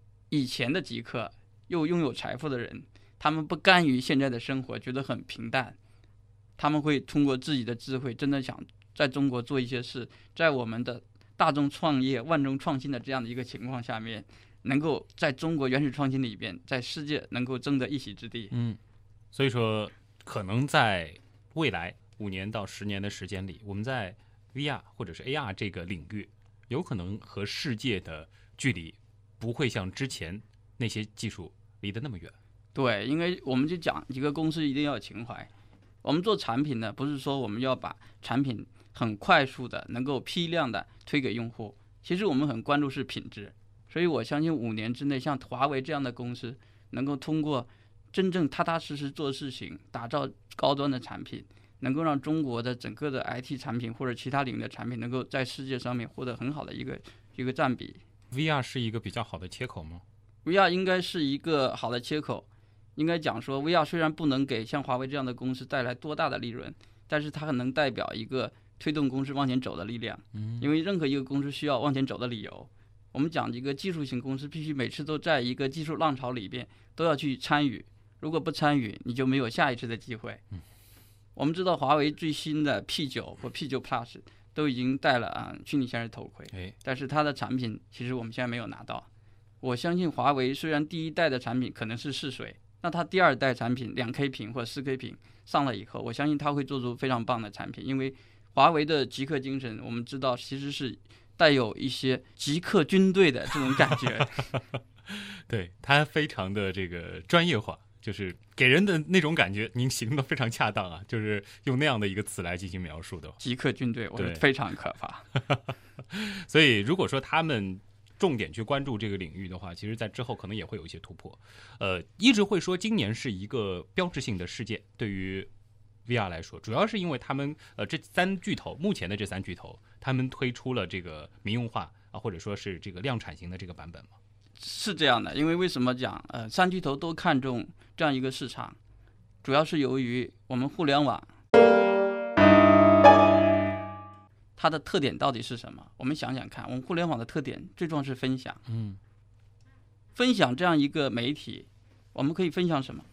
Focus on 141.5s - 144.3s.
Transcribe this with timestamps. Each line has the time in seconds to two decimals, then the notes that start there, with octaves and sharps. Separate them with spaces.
141.54 G3 A#3
142.37 G2 D#4 E4
143.04 D5 G#5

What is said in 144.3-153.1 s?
它的特点到底是什么？我们想想看，我们互联网的特点最重要是分享。嗯，分享这样一个媒体，我们可以分享什么？